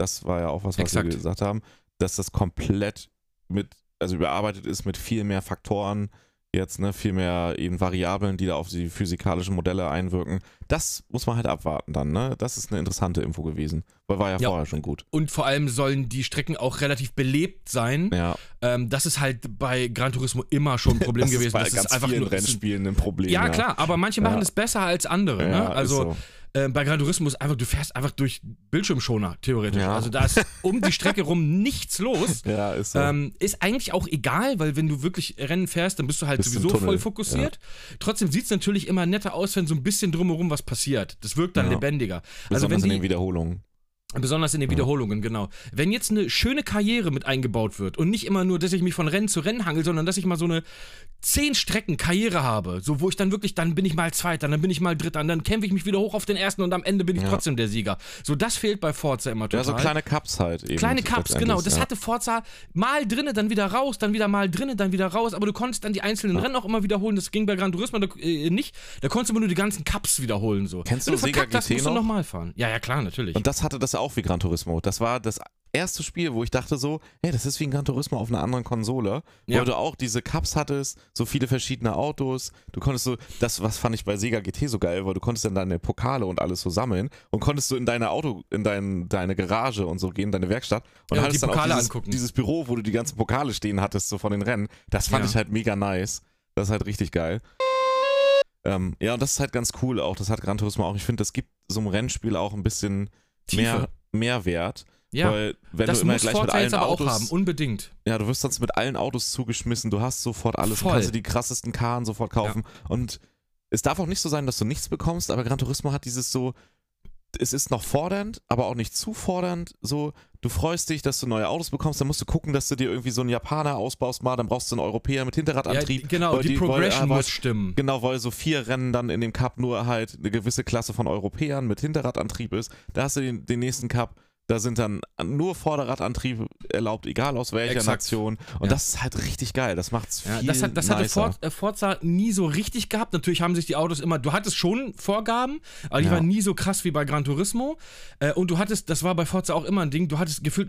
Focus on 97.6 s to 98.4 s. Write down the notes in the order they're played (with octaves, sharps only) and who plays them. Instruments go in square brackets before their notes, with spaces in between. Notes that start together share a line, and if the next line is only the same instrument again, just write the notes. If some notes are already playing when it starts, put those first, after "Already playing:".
Already playing: [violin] C5
C#5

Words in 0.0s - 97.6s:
Das war ja auch was, was Exakt. sie gesagt haben, dass das komplett mit, also überarbeitet ist mit viel mehr Faktoren, jetzt, ne? Viel mehr eben Variablen, die da auf die physikalischen Modelle einwirken. Das muss man halt abwarten dann, ne? Das ist eine interessante Info gewesen. Weil war ja, Ja. vorher schon gut. Und vor allem sollen die Strecken auch relativ belebt sein. Ja. Ähm, das ist halt bei Gran Turismo immer schon ein Problem das gewesen. ist bei das ganz ist einfach vielen nur, Rennspielen ein Problem. Ja, klar, aber manche machen Ja. es besser als andere. Ja, ne? Also so. Äh, bei Gran Turismo ist einfach, du fährst einfach durch Bildschirmschoner, theoretisch. Ja. Also da ist um die Strecke rum nichts los. Ja, ist so. Ähm, ist eigentlich auch egal, weil wenn du wirklich Rennen fährst, dann bist du halt Bist sowieso voll fokussiert. Trotzdem sieht es natürlich immer netter aus, wenn so ein bisschen drumherum was passiert. Das wirkt dann Ja. lebendiger. Also Besonders wenn in die, den Wiederholungen. Besonders in den Wiederholungen, genau. Wenn jetzt eine schöne Karriere mit eingebaut wird und nicht immer nur, dass ich mich von Rennen zu Rennen hangel, sondern dass ich mal so eine zehn Strecken Karriere habe, so wo ich dann wirklich, dann bin ich mal Zweiter, dann bin ich mal Dritter, und dann kämpfe ich mich wieder hoch auf den Ersten und am Ende bin ich Ja. trotzdem der Sieger. So, das fehlt bei Forza immer total. Ja, so kleine Cups halt eben. Kleine Cups, genau. Das ja. hatte Forza mal drinne, dann wieder raus, dann wieder mal drinne, dann wieder raus. Aber du konntest dann die einzelnen Rennen auch immer wiederholen. Das ging bei Gran Turismo äh, nicht. Da konntest du immer nur die ganzen Cups wiederholen. So. Kennst Wenn du Sega verkackt hast, GT musst du noch? nochmal fahren. Ja, ja, klar, natürlich. Und das hatte das auch wie Gran Turismo. Das war das erste Spiel, wo ich dachte so, hey, das ist wie ein Gran Turismo auf einer anderen Konsole, Ja. wo du auch diese Cups hattest, so viele verschiedene Autos. Du konntest so, das was fand ich bei Sega GT so geil, weil du konntest dann deine Pokale und alles so sammeln und konntest so in deine Auto, in dein, deine Garage und so gehen, deine Werkstatt und Ja, hattest die dann Pokale auch dieses, angucken. dieses Büro, wo du die ganzen Pokale stehen hattest, so von den Rennen. Das fand Ja. ich halt mega nice. Das ist halt richtig geil.